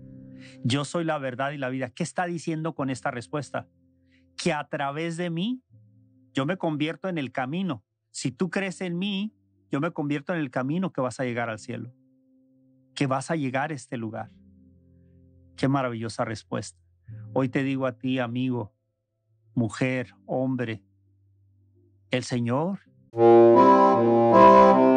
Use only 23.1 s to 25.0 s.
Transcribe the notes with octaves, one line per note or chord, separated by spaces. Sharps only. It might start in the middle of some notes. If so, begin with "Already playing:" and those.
A#2
G3 C4 E4
A#2
G3 C4 E4
C3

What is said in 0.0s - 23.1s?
Yo soy la verdad y la vida. ¿Qué está diciendo con esta respuesta? Que a través de mí yo me convierto en el camino. Si tú crees en mí, yo me convierto en el camino que vas a llegar al cielo, que vas a llegar a este lugar. Qué maravillosa respuesta. Hoy te digo a ti, amigo, mujer, hombre, el Señor